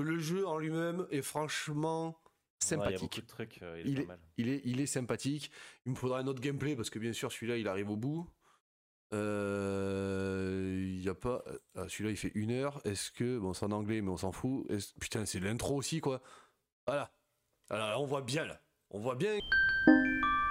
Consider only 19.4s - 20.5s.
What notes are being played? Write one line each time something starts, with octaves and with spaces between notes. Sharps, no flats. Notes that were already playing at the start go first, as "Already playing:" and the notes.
Already playing: G7
G6
G6
C4 D#4 A6
D7
D6